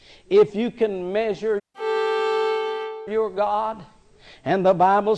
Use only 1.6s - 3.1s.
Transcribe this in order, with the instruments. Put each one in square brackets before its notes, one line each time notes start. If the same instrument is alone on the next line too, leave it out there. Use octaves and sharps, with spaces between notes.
[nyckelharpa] G4 A4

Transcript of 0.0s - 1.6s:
if you can measure